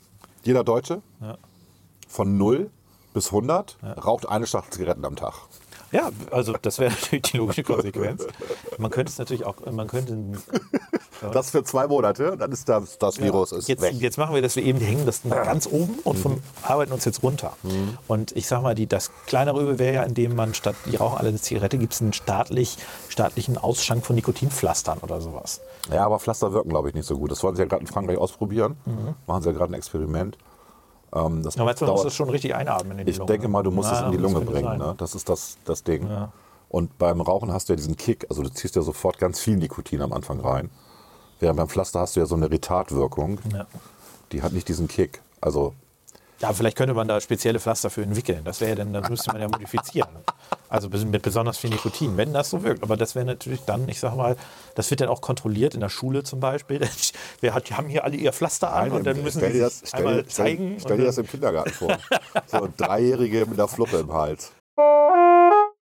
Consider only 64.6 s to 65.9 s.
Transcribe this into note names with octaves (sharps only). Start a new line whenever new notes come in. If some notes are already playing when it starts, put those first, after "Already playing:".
D4
F#4
F4
G#4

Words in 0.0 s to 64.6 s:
Jeder Deutsche Ja. von 0 bis 100 raucht eine Schachtel Zigaretten am Tag. Ja, also das wäre natürlich die logische Konsequenz. Man könnte es natürlich auch, man könnte, Das für zwei Monate, dann ist das, das Virus ist Jetzt, weg. jetzt machen wir das, wir eben, hängen das ganz oben und vom, arbeiten uns jetzt runter. Und ich sag mal, die, das kleinere Übel wäre ja, indem man statt, die rauchen alle eine Zigarette, gibt es einen staatlich, staatlichen Ausschank von Nikotinpflastern oder sowas. Ja, aber Pflaster wirken, glaube ich, nicht so gut. Das wollen sie ja gerade in Frankreich ausprobieren. Machen sie ja gerade ein Experiment. Ähm, das Ja, meinst du, dauert- das schon richtig einatmen in die Ich Lunge? denke mal, du musst Na, es in die Lunge bringen. Ne? Das ist das, das Ding. Ja. Und beim Rauchen hast du ja diesen Kick. Also du ziehst ja sofort ganz viel Nikotin am Anfang rein. Während beim Pflaster hast du ja so eine Retardwirkung. Ja. Die hat nicht diesen Kick. Also Ja, vielleicht könnte man da spezielle Pflaster für entwickeln. Das wäre ja dann, das müsste man ja modifizieren. Also mit besonders viel Nikotin, wenn das so wirkt. Aber das wäre natürlich dann, ich sag mal, das wird dann auch kontrolliert in der Schule zum Beispiel. Wir hat, die haben hier alle ihr Pflaster an und dann müssen sie das, stell, einmal zeigen. Stell, stell dir das im Kindergarten vor. So ein Dreijährige mit einer Fluppe im Hals.